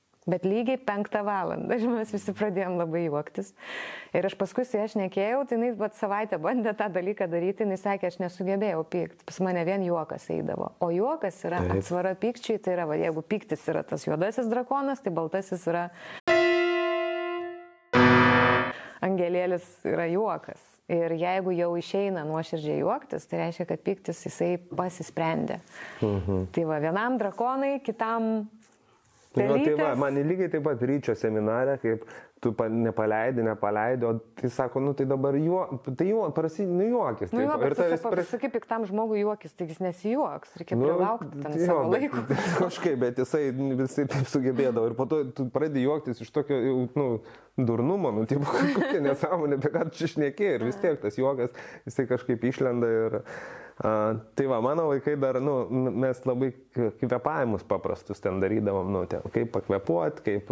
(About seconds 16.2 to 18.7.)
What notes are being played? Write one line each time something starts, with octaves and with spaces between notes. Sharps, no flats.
F4 E5 B6
G#1 B2 B4